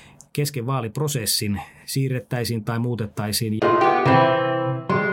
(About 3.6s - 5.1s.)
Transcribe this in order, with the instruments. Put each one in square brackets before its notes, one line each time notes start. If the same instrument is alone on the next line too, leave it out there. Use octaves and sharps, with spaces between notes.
[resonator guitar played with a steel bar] A2 [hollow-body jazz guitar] F4 G#4 D#5
[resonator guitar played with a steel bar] B3 G4
[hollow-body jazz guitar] C3 B5 [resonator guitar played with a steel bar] E3 C4
[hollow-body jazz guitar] G3 C6 [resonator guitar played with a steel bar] G#3